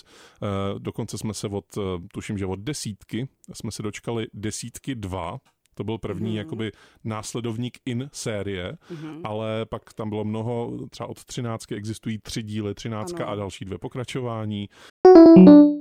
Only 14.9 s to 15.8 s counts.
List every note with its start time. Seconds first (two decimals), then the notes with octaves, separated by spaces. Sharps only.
15.05 F#4
15.15 E4
15.26 E4
15.36 F#3
15.47 D4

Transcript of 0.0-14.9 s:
E, dokonce jsme se od, eh, tuším, že od desítky, jsme se dočkali desítky dva, to byl první Mhm. mm. jakoby následovník in série, Mhm. ale pak tam bylo mnoho, třeba od třináctky existují tři díly, třináctka a další dvě pokračování.